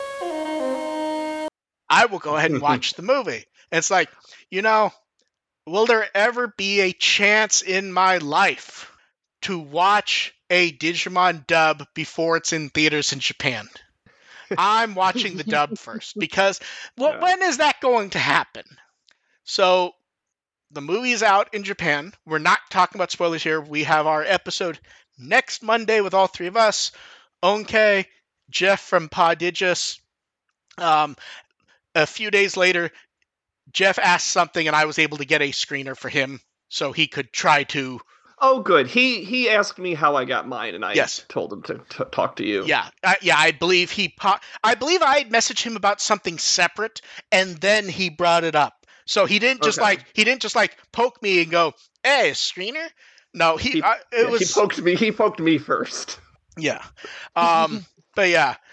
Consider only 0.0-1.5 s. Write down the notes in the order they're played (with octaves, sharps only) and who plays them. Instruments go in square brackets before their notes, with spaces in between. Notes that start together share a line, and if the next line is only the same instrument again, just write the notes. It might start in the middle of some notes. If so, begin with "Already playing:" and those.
Already playing: [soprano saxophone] C#5
F4
D#4
D#4
C4
D#4